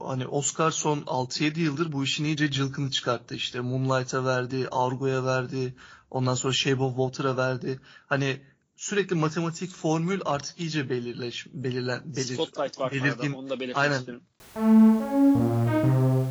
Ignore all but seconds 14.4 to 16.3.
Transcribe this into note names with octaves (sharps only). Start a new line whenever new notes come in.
A3
C#4
A#2
D#4
C3